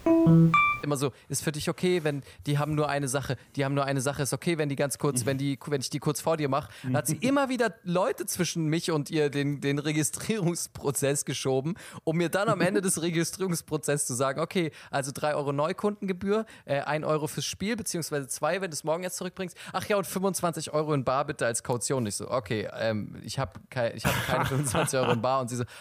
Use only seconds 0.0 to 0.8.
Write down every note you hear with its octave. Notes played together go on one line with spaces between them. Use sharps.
E4
E3
D6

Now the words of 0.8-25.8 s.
immer so, ist für dich okay, wenn die haben nur eine Sache, die haben nur eine Sache, ist okay, wenn die ganz kurz, wenn die, wenn ich die kurz vor dir mache, dann hat sie immer wieder Leute zwischen mich und ihr den, den Registrierungsprozess geschoben, um mir dann am Ende des Registrierungsprozesses zu sagen, okay, also drei Euro Neukundengebühr Gebühr, äh, 1 Euro fürs Spiel, beziehungsweise 2, wenn du es morgen jetzt zurückbringst. Ach ja, und 25 Euro in Bar bitte als Kaution. Ich so, okay, ähm, ich habe kei hab keine 25 Euro in Bar. Und sie so,